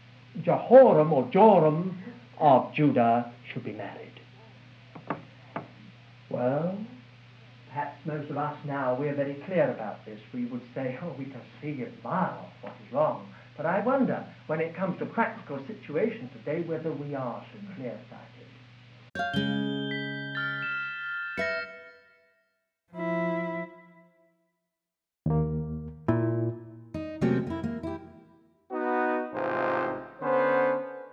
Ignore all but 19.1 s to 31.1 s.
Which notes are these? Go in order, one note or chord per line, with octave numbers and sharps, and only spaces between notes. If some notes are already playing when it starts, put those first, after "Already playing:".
C#5 F5 G6
C#3 G#3 G7
B6
F6 A6
E7
B4 E5 A#6 C#7
F3 E4
D#2 A#3
A#2 E4
D#4
C3 F#3 A3 A#3 C4 C#4
A#3 E4
A#3
E4 G4
B3 D#4 F#4
A1 G#2 C3 D#4 F4 C5
D3 B3 C#4 C5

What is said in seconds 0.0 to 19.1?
Jehoram or Joram of Judah should be married. Well, perhaps most of us now, we're very clear about this. We would say, oh, we can see a mile off what is wrong. But I wonder, when it comes to practical situations today, whether we are so clear-sighted.